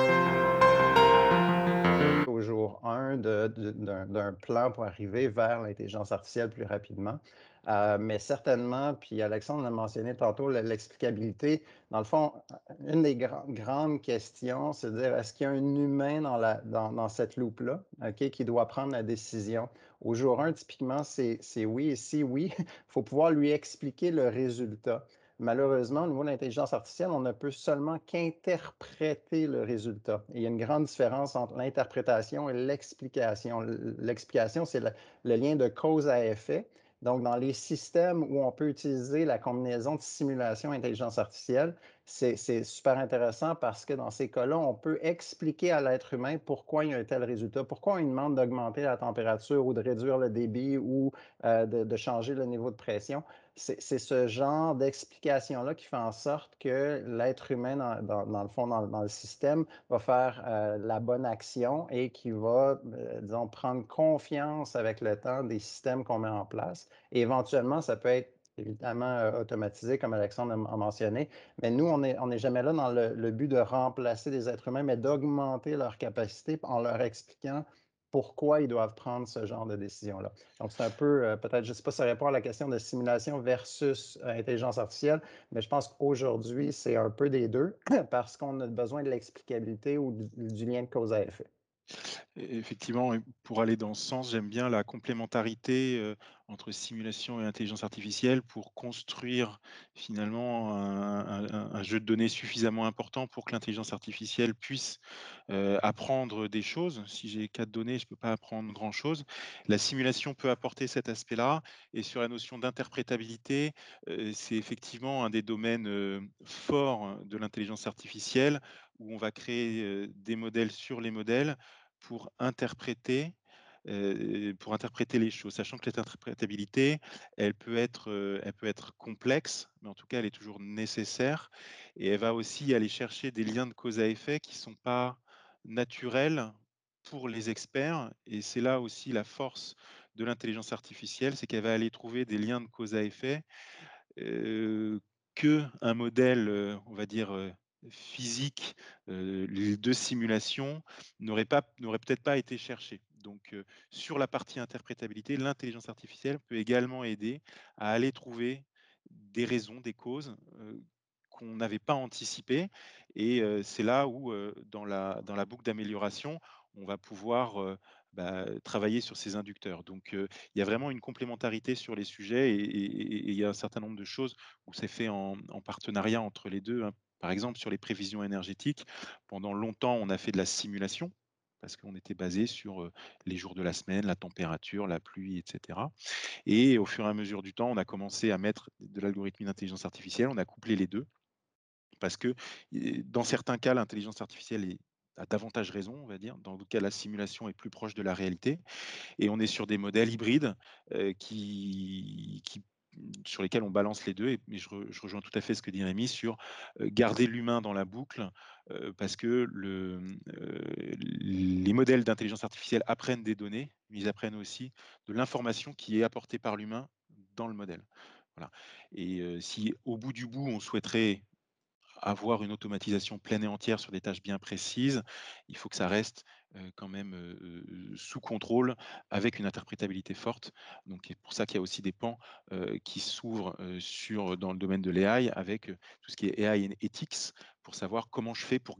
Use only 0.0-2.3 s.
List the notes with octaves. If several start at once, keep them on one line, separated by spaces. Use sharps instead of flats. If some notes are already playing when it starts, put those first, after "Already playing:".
Already playing: C3 C5 C6
F3
C2
C2
C2 C5 C6
C2
C2 A#4 A#5
C2
F3
F3
F3
F2
D3